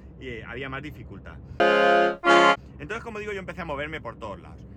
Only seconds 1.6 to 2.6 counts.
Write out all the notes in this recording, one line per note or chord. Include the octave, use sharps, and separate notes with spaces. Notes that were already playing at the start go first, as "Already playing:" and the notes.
Already playing: F3 G#3 C#4 F4
F3 G#3 C#4 F4